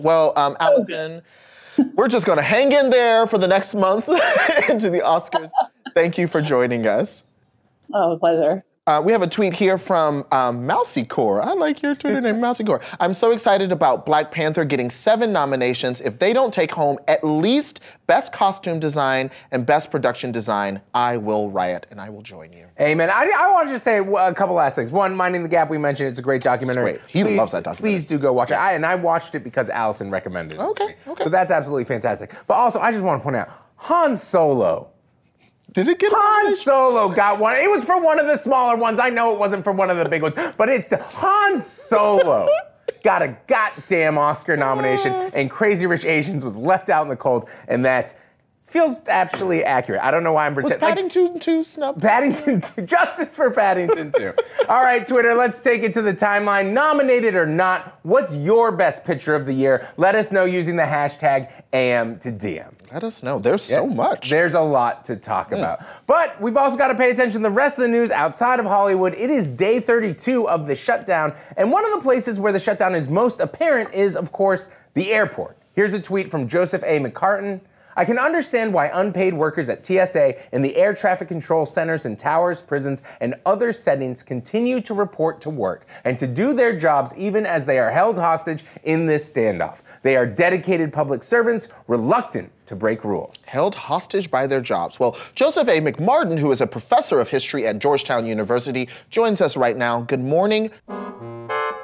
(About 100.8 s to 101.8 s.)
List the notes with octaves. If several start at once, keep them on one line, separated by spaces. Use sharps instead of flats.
G3 G#3 A#3 B3 G#4
A#2
A4 C5 D5 F#5 G#5 C6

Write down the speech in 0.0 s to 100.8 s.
Well, um, Alison. We're just going to hang in there for the next month into the Oscars. Thank you for joining us. Oh, pleasure. Uh, we have a tweet here from um, Mousy Core. I like your Twitter name, Mousy Core. I'm so excited about Black Panther getting seven nominations. If they don't take home at least Best Costume Design and Best Production Design, I will riot and I will join you. Amen. I, I want to just say a couple last things. One, Minding the Gap, we mentioned it's a great documentary. It's great. He please, loves that documentary. Please do go watch it. I, and I watched it because Alison recommended it. Okay, okay. So that's absolutely fantastic. But also, I just want to point out Han Solo. Did it get Han Solo got one. It was for one of the smaller ones. I know it wasn't for one of the big ones, but it's Han Solo. got a goddamn Oscar nomination, and Crazy Rich Asians was left out in the cold, and that feels actually accurate. I don't know why I'm Was pretending. Paddington 2 snubbed? Paddington 2. Justice for Paddington 2. All right, Twitter, let's take it to the timeline. Nominated or not, what's your best picture of the year? Let us know using the hashtag AM to DM. Let us know. There's so much. There's a lot to talk about. But we've also got to pay attention to the rest of the news outside of Hollywood. It is day 32 of the shutdown. And one of the places where the shutdown is most apparent is, of course, the airport. Here's a tweet from Joseph A. McCartin. I can understand why unpaid workers at TSA in the air traffic control centers and towers, prisons, and other settings continue to report to work and to do their jobs even as they are held hostage in this standoff. They are dedicated public servants, reluctant to break rules. held hostage by their jobs. Well, Joseph A. McCartin, who is a professor of history at Georgetown University, joins us right now. Good morning,